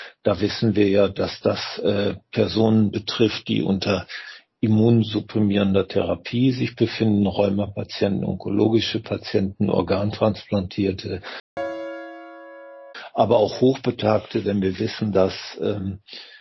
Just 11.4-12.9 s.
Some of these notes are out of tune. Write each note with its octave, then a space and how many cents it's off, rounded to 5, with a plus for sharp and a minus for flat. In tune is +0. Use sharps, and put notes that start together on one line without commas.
E4 +0 C#5 +0 F5 +0